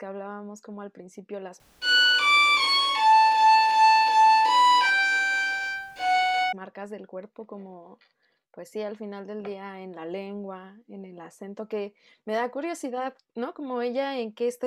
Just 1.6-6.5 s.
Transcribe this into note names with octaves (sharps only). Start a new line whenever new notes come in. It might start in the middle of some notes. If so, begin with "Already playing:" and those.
F#6
D6
C#6
A5
A5
A5
A5
B5
G5
F#5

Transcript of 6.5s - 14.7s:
marcas del cuerpo como pues sí, al final del día en la lengua, en el acento, que me da curiosidad, ¿no? Como ella, ¿en qué está